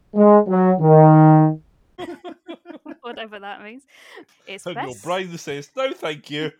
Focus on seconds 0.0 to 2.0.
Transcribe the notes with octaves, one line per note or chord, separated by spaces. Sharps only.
G#3
F#3
D#3